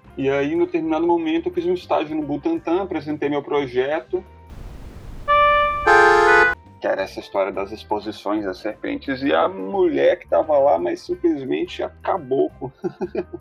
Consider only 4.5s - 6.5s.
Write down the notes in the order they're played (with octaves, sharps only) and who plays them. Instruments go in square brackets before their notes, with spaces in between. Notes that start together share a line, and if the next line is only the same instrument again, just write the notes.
[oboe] D5
[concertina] F4 G#4 A4 [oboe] G5
[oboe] B4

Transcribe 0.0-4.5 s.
e aí, no determinado momento, eu fiz um estágio no Butantan, apresentei meu projeto,